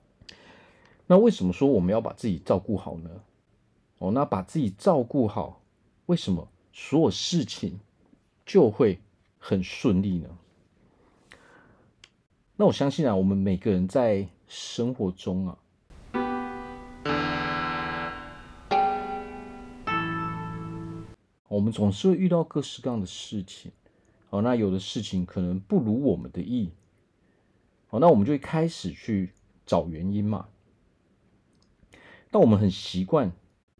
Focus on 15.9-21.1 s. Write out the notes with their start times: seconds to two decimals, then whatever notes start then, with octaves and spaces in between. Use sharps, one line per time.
16.14 B3 G4
17.05 E2 D3
18.71 G3 A3 B3 G#4 G5
19.87 F#2 A2 E3 A4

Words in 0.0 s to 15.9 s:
那为什么说我们要把自己照顾好呢？哦，那把自己照顾好，为什么所有事情就会很顺利呢？那我相信啊，我们每个人在生活中啊，